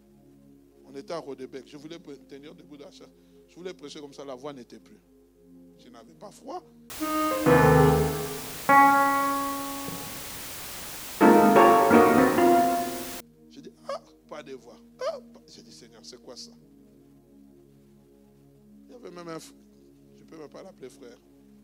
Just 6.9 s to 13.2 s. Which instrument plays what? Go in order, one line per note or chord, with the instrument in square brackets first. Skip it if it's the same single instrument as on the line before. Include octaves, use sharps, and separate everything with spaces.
[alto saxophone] D#4
[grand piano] C5
[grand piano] D#2 C3 [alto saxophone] B4
[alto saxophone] A3
G#4
[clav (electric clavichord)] C#4
[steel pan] G#3 A#3 C4 D#4 F4 A4
F4 G4 A4 C#5 A#5
A#3 B3 D#4 F#4 D#5
B3 C4
F4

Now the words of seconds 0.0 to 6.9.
on était à Rodébec. Je voulais tenir debout d'achat. Je voulais prêcher comme ça, la voix n'était plus. Je n'avais pas froid.